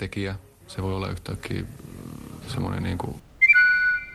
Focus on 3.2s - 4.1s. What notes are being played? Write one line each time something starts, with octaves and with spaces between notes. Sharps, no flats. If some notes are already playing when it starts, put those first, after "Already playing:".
C7
D7
F#6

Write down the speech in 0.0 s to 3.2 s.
tekijä. Se voi olla yhtäkkiä semmoinen niin kuin